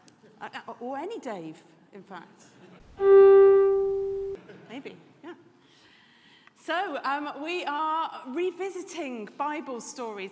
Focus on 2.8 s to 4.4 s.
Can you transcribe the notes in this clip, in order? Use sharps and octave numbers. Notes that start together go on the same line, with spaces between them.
G4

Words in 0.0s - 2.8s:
Uh, uh, or any Dave, in fact.